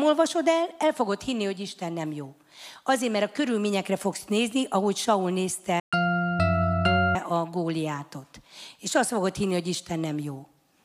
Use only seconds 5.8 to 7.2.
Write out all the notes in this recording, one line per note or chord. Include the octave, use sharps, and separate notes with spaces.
F3 F5 F6
F#2 E5 E6
F#3 F5 F6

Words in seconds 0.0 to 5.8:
olvasod el, el fogod hinni, hogy Isten nem jó. Azért, mert a körülményekre fogsz nézni, ahogy Saul nézte